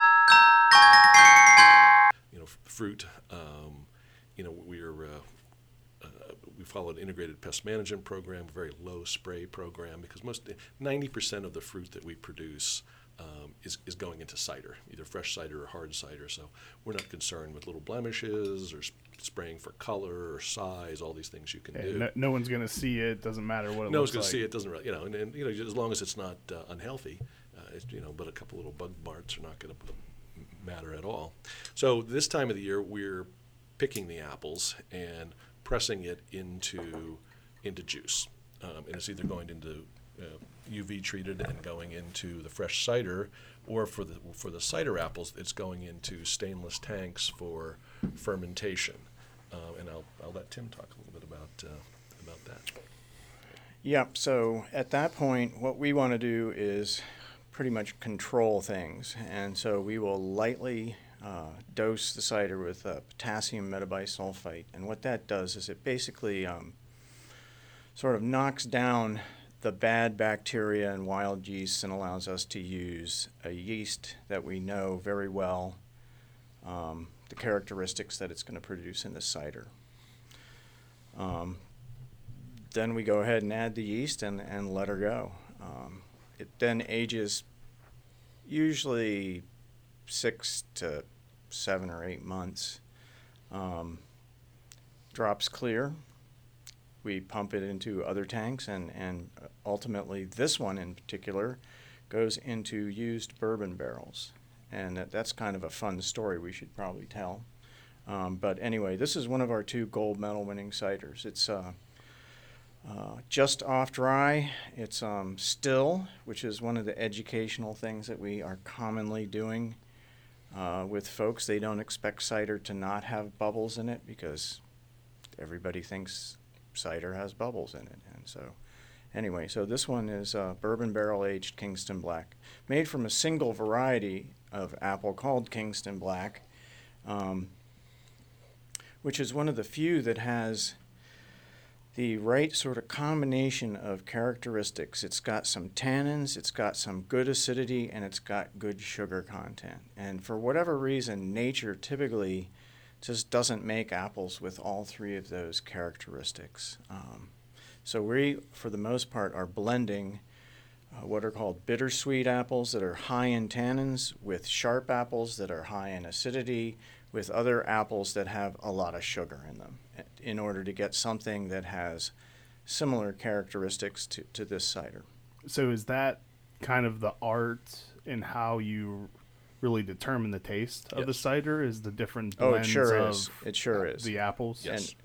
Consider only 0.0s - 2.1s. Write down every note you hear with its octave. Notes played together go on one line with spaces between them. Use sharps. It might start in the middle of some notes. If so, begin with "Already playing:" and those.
Already playing: A#5 E6 G#6
A#5 E6 G6
G#5 C#6 G6 A#6
G#6
A#6
A#6
G#5 C#6 G6 C7
C#7
C#7
C7
G#5 C6 G6 G#6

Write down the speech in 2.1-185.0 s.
you know, fruit. Um, you know, we're uh, uh, we follow an integrated pest management program, very low spray program, because most 90% of the fruit that we produce um, is, is going into cider, either fresh cider or hard cider. So we're not concerned with little blemishes or sp- spraying for color or size, all these things you can do. No, no, one's going to see it. Doesn't matter what it no looks one's going to see it. Doesn't really, you know, and, and, you know, as long as it's not uh, unhealthy, uh, you know, but a couple little bug marks are not going to matter at all. So this time of the year, we're picking the apples and pressing it into into juice, um, and it's either going into uh, UV treated and going into the fresh cider, or for the for the cider apples, it's going into stainless tanks for fermentation. Uh, and I'll I'll let Tim talk a little bit about uh, about that. Yep. So at that point, what we want to do is pretty much control things, and so we will lightly uh, dose the cider with uh, potassium metabisulfite, and what that does is it basically um, sort of knocks down the bad bacteria and wild yeasts and allows us to use a yeast that we know very well, um, the characteristics that it's going to produce in the cider. Um, then we go ahead and add the yeast and, and let her go. Um, it then ages usually six to seven or eight months. Um, drops clear. We pump it into other tanks, and, and ultimately, this one in particular goes into used bourbon barrels. And that, that's kind of a fun story we should probably tell. Um, but anyway, this is one of our two gold medal winning ciders. It's uh, uh, just off dry. It's um, still, which is one of the educational things that we are commonly doing uh, with folks. They don't expect cider to not have bubbles in it because everybody thinks cider has bubbles in it. And so, anyway, so this one is uh, bourbon barrel aged Kingston Black, made from a single variety of apple called Kingston Black, um, which is one of the few that has the right sort of combination of characteristics. It's got some tannins, it's got some good acidity, and it's got good sugar content. And for whatever reason, nature typically just doesn't make apples with all three of those characteristics. Um, so we, for the most part, are blending uh, what are called bittersweet apples that are high in tannins with sharp apples that are high in acidity with other apples that have a lot of sugar in them in order to get something that has similar characteristics to, to this cider. So is that kind of the art in how you really determine the taste of the cider? Is the different Oh, it sure of is. It sure is. the apples? Yes.